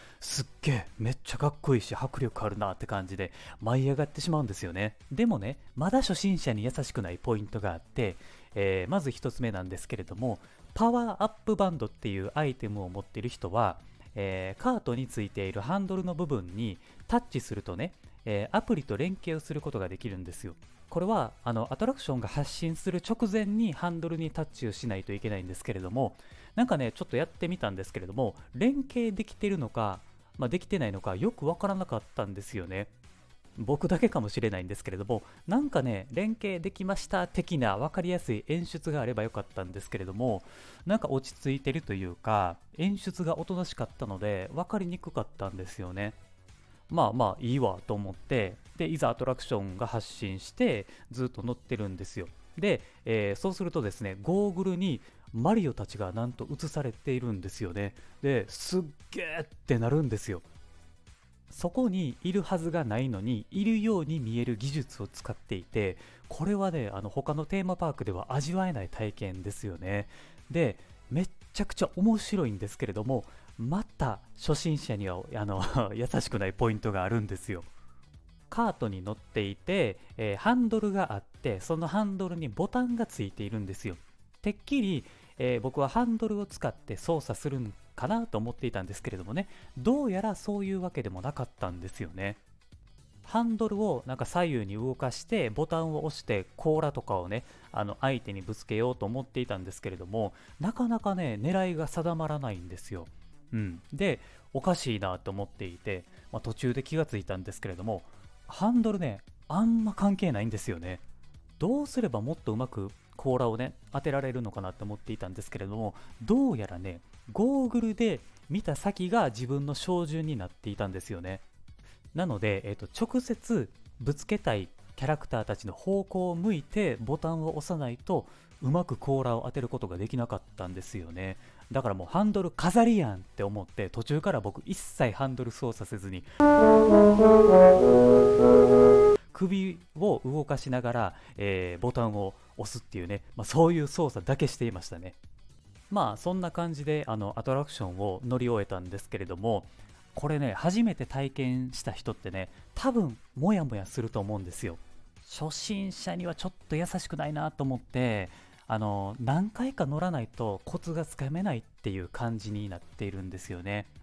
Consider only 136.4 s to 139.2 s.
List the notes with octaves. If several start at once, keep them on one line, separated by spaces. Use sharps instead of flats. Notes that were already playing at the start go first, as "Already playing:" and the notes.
Already playing: D4
A3
G#3 E4
A3 G#4
F#3
B2 G#4
F#4
G#4
B2 A4
G#4
B2 G#4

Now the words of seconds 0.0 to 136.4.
すっげえめっちゃかっこいいし迫力あるなって感じで舞い上がってしまうんですよね。でもねまだ初心者に優しくないポイントがあって、えーまず一つ目なんですけれどもパワーアップバンドっていうアイテムを持っている人はえーカートについているハンドルの部分にタッチするとね、えーアプリと連携をすることができるんですよ。これはあのアトラクションが発信する直前にハンドルにタッチをしないといけないんですけれどもなんかねちょっとやってみたんですけれども連携できてるのか、まあ、できてないのかよくわからなかったんですよね。僕だけかもしれないんですけれどもなんかね連携できました的な分かりやすい演出があればよかったんですけれどもなんか落ち着いてるというか演出がおとなしかったので分かりにくかったんですよね。まあまあいいわと思ってでいざアトラクションが発信してずっと乗ってるんですよ。で、えーそうするとですねゴーグルにマリオたちがなんと映されているんですよね。ですっげーってなるんですよ。そこにいるはずがないのにいるように見える技術を使っていてこれはねあの他のテーマパークでは味わえない体験ですよね。でめっちゃくちゃ面白いんですけれどもまた初心者にはあの 優しくないポイントがあるんですよ。カートに乗っていて、えーハンドルがあってそのハンドルにボタンがついているんですよ。てっきり、えー僕はハンドルを使って操作するんかなと思っていたんですけれどもねどうやらそういうわけでもなかったんですよね。ハンドルをなんか左右に動かしてボタンを押して甲羅とかをねあの相手にぶつけようと思っていたんですけれどもなかなかね狙いが定まらないんですよ。うん、でおかしいなと思っていて、まあ、途中で気がついたんですけれどもハンドルねあんま関係ないんですよね。どうすればもっとうまく甲羅をね当てられるのかなって思っていたんですけれどもどうやらねゴーグルで見た先が自分の照準になっていたんですよね。なので、えっと直接ぶつけたいキャラクターたちの方向を向いてボタンを押さないとうまく甲羅を当てることができなかったんですよね。だからもうハンドル飾りやんって思って途中から僕一切ハンドル操作せずに